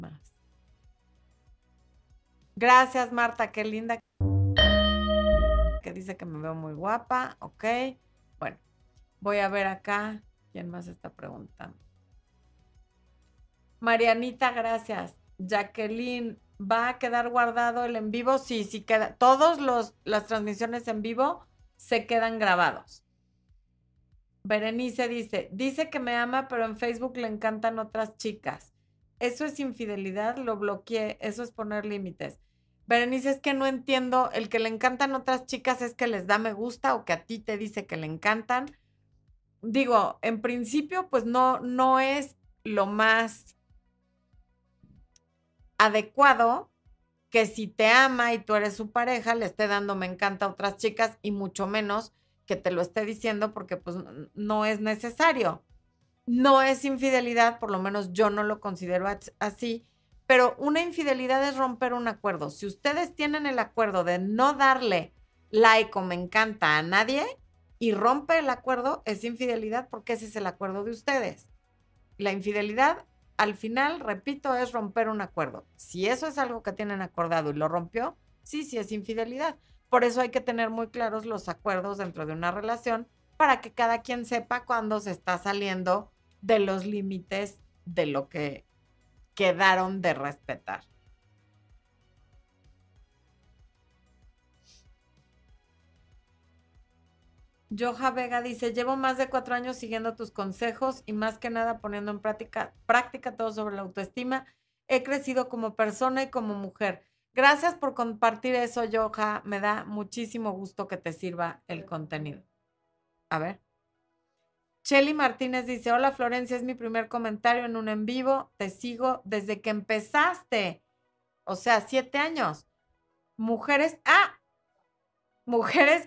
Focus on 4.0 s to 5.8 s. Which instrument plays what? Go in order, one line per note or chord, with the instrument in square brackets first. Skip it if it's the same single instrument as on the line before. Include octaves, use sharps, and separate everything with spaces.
[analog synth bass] G2
[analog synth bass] C#2 [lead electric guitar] D#5
[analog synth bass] A1